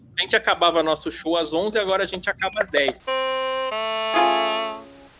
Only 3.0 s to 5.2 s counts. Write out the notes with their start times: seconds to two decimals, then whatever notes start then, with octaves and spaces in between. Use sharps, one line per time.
3.08 C4
3.71 A3
4.14 C#4 F4 G#4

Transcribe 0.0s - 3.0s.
a gente acabava nosso show às 11, agora a gente acaba às 10.